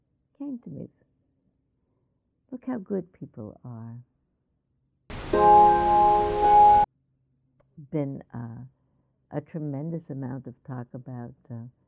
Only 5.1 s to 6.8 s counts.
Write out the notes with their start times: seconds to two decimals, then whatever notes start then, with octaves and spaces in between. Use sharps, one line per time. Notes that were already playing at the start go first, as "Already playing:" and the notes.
5.33 F3 G#3 C5 A#5
6.42 F#5 G#5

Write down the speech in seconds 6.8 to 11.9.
Been uh, a tremendous amount of talk about, uh,